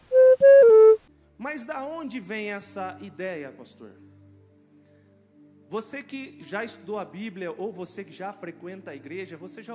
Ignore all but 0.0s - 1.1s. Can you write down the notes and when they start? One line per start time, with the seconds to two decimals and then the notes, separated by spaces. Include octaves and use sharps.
0.13 C5
0.42 C#5
0.63 A#4
0.70 A4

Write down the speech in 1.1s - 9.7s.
Mas da onde vem essa ideia, pastor? Você que já estudou a Bíblia ou você que já frequenta a igreja, você já